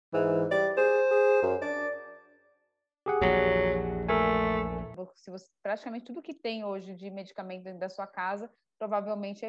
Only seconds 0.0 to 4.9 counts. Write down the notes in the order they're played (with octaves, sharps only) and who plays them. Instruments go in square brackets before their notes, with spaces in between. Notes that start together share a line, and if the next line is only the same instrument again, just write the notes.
[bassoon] G#2 [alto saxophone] E3
[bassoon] G3 [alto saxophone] D5
[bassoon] G#4 [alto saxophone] C5
[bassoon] G#4
F#2
[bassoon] D4 [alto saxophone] D5
[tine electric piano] G4 G#4 F#5
[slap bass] A#1 E2 [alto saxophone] F#3
[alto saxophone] A3 [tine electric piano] A4 A#4 G#5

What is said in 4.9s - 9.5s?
se você praticamente tudo que tem hoje de medicamento dentro da sua casa, provavelmente é